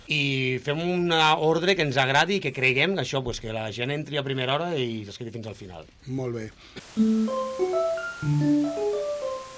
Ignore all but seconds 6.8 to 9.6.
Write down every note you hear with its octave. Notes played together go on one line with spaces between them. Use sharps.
A3
C5
F#4
E5
F6
D3
D4
E5
G#4
D5
C5